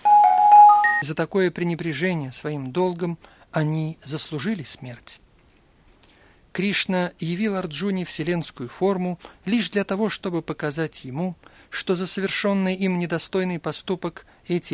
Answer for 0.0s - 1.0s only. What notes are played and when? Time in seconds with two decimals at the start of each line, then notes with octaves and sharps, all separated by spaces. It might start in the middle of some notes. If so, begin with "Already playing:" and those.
0.05 G#5
0.24 F#5
0.38 G#5
0.52 G#5
0.69 D#6
0.84 A#6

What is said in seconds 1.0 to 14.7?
за такое пренебрежение своим долгом они заслужили смерть. Кришна явил Арджуне вселенскую форму лишь для того, чтобы показать ему, что за совершенный им недостойный поступок эти